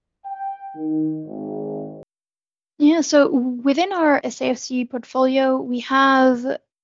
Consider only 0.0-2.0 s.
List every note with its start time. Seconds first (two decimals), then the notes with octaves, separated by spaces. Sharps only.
0.25 G5
0.75 D#3
1.25 G#1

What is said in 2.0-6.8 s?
Yeah, so within our SAFC portfolio, we have